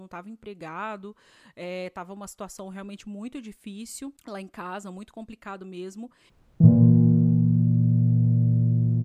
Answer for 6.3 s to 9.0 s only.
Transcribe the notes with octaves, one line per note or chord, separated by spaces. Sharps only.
A#2 E3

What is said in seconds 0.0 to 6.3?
não estava empregado, estava é, uma situação realmente muito difícil lá em casa, muito complicado mesmo.